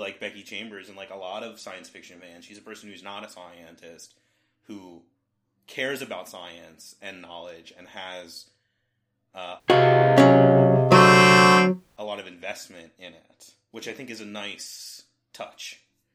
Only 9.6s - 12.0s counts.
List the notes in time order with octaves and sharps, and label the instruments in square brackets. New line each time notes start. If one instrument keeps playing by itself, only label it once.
[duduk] C3 [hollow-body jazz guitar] F#4 [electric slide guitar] G#4 D#5 F5
[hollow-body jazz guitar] F#3 C#4
[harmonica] D3 A3 C4 [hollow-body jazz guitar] F#3